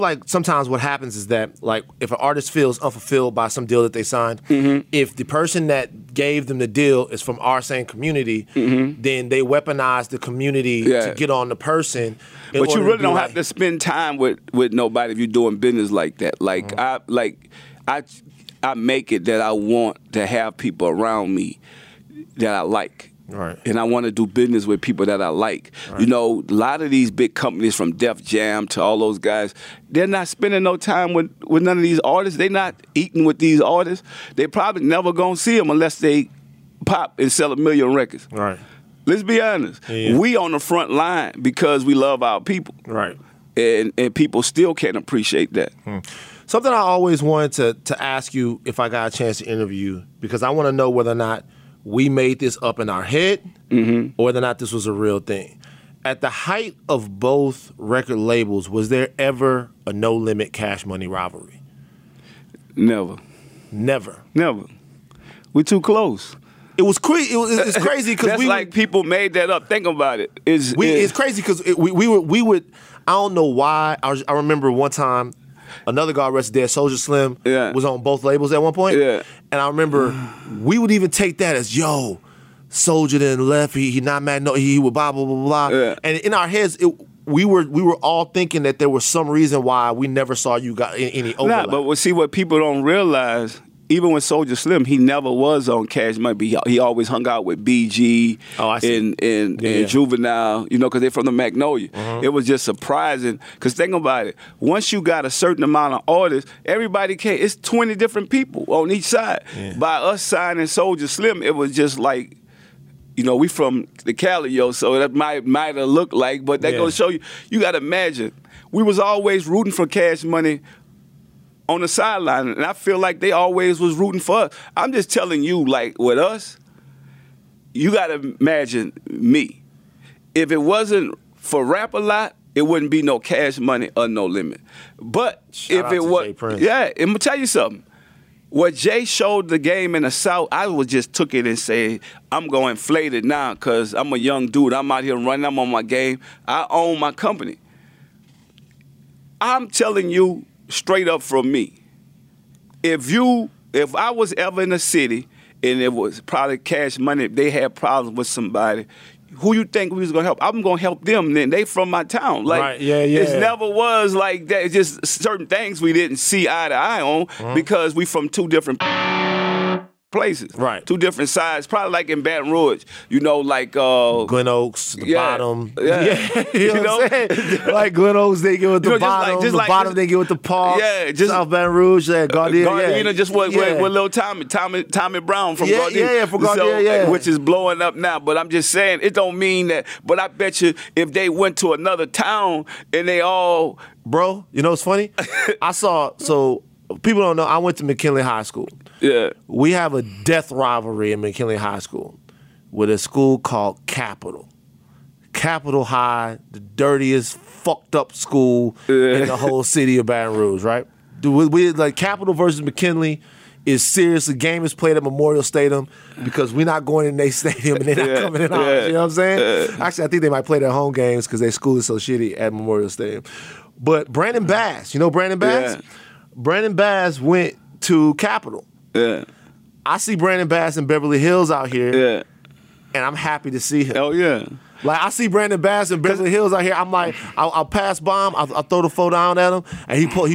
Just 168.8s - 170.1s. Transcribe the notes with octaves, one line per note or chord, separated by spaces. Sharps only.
F#3 D4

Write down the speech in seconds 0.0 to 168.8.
like sometimes what happens is that like if an artist feels unfulfilled by some deal that they signed, Mm-hmm. if the person that gave them the deal is from our same community, then they weaponize the community Mm-hmm. Yeah. to get on the person. But you really don't like- have to spend time with with nobody if you're doing business like that. Like Mm-hmm. I like I I make it that I want to have people around me that I like. Right. And I want to do business with people that I like. You know, a lot of these big companies from Def Jam to all those guys, they're not spending no time with, with none of these artists. They're not eating with these artists. They probably never gonna see them unless they pop and sell a million records. Right. Let's be honest. Yeah. We on the front line because we love our people Right. and and people still can't appreciate that. Hmm. Something I always wanted to to ask you if I got a chance to interview you because I want to know whether or not we made this up in our head or whether or not this was a real thing. At the height of both record labels, was there ever a no limit cash money rivalry? Never, Never. never. We're too close. It was crazy. It was, it's crazy because That's we like people made that up. Think about it. It's, we, it's it's crazy because we, we were we would I don't know why I, was, I remember one time another guy arrested dead Soulja Slim Yeah. was on both labels at one point Yeah. and I remember we would even take that as yo Soldier then left he he not mad no he would blah blah blah blah Yeah. and in our heads it, we were we were all thinking that there was some reason why we never saw you got any, any Nah, overlap. but what- see what people don't realize. Even with Soulja Slim, he never was on Cash Money. He, he always hung out with BG Oh, I see. and and, Yeah, and. Juvenile, you know, because they're from the Magnolia. Uh-huh. It was just surprising. Because think about it, once you got a certain amount of artists, everybody can. It's twenty different people on each side. By us signing Soulja Slim, it was just like. You know, we from the Cali, yo, so that might might have looked like, but that Yeah. goes to show you. You got to imagine, we was always rooting for Cash Money on the sideline, and I feel like they always was rooting for us. I'm just telling you, like with us, you got to imagine me. If it wasn't for Rap-A-Lot, it wouldn't be no cash money or no limit. But Shout if it was, yeah, I'm gonna tell you something. What Jay showed the game in the South, I was just took it and said, I'm going to inflate it now because I'm a young dude. I'm out here running. I'm on my game. I own my company. I'm telling you straight up from me. If you, if I was ever in a city and it was probably cash money, they had problems with somebody. Who you think we was gonna help? I'm gonna help them. Then they from my town. Like Right, yeah, yeah. It never was like that. It's just certain things we didn't see eye to eye on because we from two different